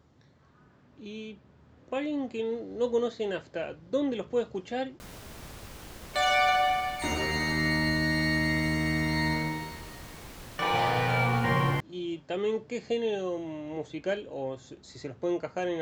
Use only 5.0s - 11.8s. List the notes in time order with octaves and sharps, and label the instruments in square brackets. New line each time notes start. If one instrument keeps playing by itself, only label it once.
[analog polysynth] D5 [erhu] F#5
[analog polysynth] D#2 A#5 C7 C#7
[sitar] F2 [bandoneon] D#3 F#6 [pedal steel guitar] B4 D5
[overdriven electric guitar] B2 F#5 [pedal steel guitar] B3 D#4 B4
[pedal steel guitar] A#3 [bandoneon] G5 F6
[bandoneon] F#4
[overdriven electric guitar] C#2 G#2 [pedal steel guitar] F3 F#4 A#4 [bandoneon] C#5 G5 C6
[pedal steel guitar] D4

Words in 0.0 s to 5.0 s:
Y para alguien que no conoce Nafta, ¿dónde los puede escuchar?